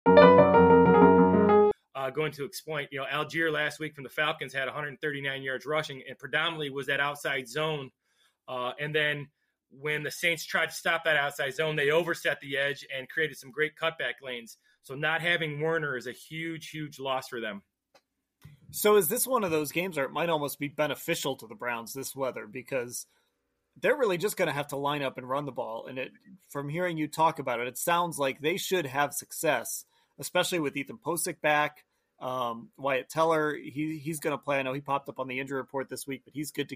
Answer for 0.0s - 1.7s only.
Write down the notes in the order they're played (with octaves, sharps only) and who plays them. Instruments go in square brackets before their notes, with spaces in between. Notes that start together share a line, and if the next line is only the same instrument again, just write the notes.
[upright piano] F#2 A#4
D5
F#2 B4
F#3 D5
F2 A#4
F2 A#4
F#3 A#4
G#4
F#2 A#4
F#2
G#3
G#4